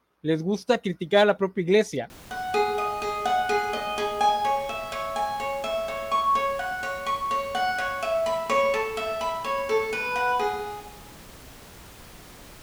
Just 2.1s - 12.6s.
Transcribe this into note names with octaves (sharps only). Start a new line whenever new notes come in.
F#5
G#4
D#5
G#4
F#5
G#4
D#5
G#4
G#5
C#5
E5
C#5
G#5
C#5
E5
C#5
C#6
C#5
F#5
C#5
C#6
C#5
F#5
C#5
E5
B5
C#5
A4
E5
B5
C#5
A4
B4
F#5
G#4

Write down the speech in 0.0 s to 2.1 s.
les gusta criticar a la propia iglesia.